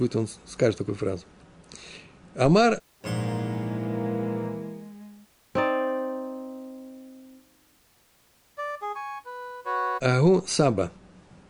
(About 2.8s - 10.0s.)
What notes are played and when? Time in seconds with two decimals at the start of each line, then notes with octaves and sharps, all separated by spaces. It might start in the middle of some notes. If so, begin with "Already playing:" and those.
3.04 A#1 G#2 E3 G#3 A#3 C6
5.55 C4 D#4 D5
8.58 D5
8.82 G#4
8.95 G#5 C#6
9.25 B4
9.65 F#4 B4 C#5